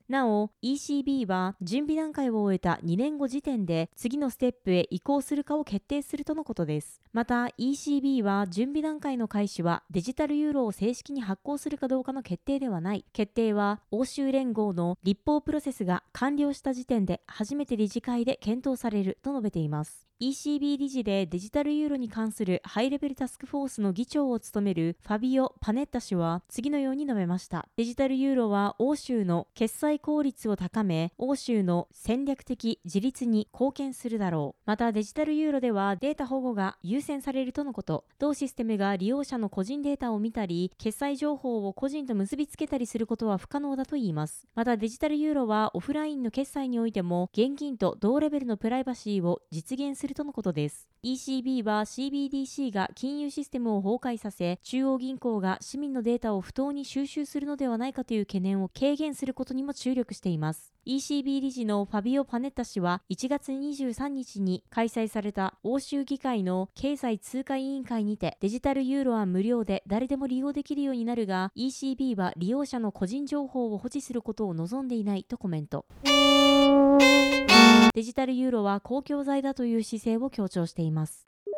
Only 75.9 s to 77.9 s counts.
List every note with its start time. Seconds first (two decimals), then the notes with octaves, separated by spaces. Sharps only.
76.06 C#4 D5
77.00 C5
77.48 G#3 A#3 F#4 A4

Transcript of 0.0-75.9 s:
なお、ECB は準備段階を終えた2年後時点で次のステップへ移行するかを決定するとのことです。また、ECB は準備段階の開始はデジタルユーロを正式に発行するかどうかの決定ではない。決定は欧州連合の立法プロセスが完了した時点で初めて理事会で検討されると述べています。ECB 理事でデジタルユーロに関するハイレベルタスクフォースの議長を務めるファビオ・パネッタ氏は次のように述べました。デジタルユーロは欧州の決済効率を高め、欧州の戦略的自立に貢献するだろう。またデジタルユーロではデータ保護が優先されるとのこと。同システムが利用者の個人データを見たり、決済情報を個人と結びつけたりすることは不可能だと言います。またデジタルユーロはオフラインの決済においても現金と同レベルのプライバシーを実現するするとのことです。ECB は CBDC が金融システムを崩壊させ、中央銀行が市民のデータを不当に収集するのではないかという懸念を軽減することにも注力しています。ECB 理事のファビオ・パネッタ氏は1月23日に開催された欧州議会の経済通貨委員会にてデジタルユーロは無料で誰でも利用できるようになるが ECB は利用者の個人情報を保持することを望んでいないとコメント。